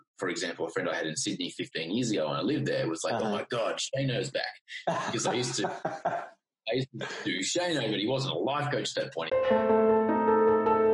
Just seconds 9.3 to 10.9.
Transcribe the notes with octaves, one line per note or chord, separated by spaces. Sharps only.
C5
A3
A3
A4
D#4
A4
A4
A4